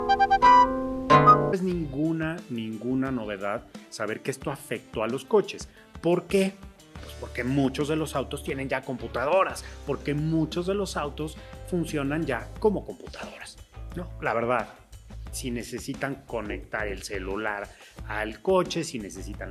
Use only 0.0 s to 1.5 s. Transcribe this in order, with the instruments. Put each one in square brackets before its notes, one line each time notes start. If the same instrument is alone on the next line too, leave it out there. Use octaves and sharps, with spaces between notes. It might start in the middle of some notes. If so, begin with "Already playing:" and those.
Already playing: [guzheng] B3 F4 G#4
[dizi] G5
G5
G5
[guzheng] C4 G4 B4 [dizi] B5
[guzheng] D3 G#3 B3 F4 B4 [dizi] C6
[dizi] D#6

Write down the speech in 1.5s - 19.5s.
es ninguna, ninguna novedad saber que esto afectó a los coches. ¿Por qué? Pues porque muchos de los autos tienen ya computadoras, porque muchos de los autos funcionan ya como computadoras. No, la verdad, si necesitan conectar el celular al coche, si necesitan